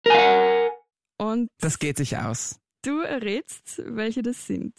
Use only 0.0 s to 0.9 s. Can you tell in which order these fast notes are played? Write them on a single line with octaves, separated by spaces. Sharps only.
A#4 G#5 F5 F#5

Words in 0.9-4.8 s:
und das geht sich aus. du errätst, welche das sind.